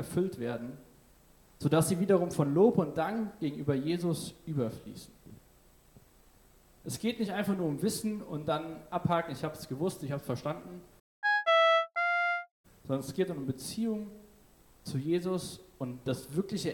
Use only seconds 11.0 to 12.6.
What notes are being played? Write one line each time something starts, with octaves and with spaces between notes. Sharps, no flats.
G#5
E5
F5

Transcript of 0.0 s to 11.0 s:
erfüllt werden, sodass sie wiederum von Lob und Dank gegenüber Jesus überfließen. Es geht nicht einfach nur um Wissen und dann abhaken, ich habe es gewusst, ich habe es verstanden,